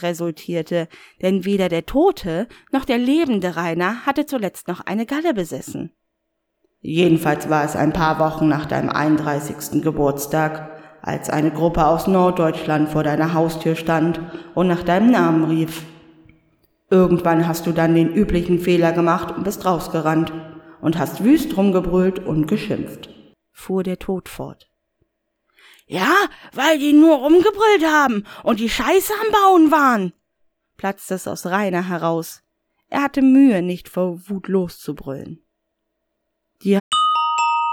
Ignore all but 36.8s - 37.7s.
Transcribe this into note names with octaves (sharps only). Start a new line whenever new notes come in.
D#6 F#7
A#5
A#5 E7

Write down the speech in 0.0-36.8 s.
resultierte, denn weder der tote noch der lebende Rainer hatte zuletzt noch eine Galle besessen. Jedenfalls war es ein paar Wochen nach deinem 31. Geburtstag, als eine Gruppe aus Norddeutschland vor deiner Haustür stand und nach deinem Namen rief. Irgendwann hast du dann den üblichen Fehler gemacht und bist rausgerannt und hast wüst rumgebrüllt und geschimpft, fuhr der Tod fort. Ja, weil die nur rumgebrüllt haben und die Scheiße am Bauen waren, platzte es aus Rainer heraus. Er hatte Mühe, nicht vor Wut loszubrüllen. Die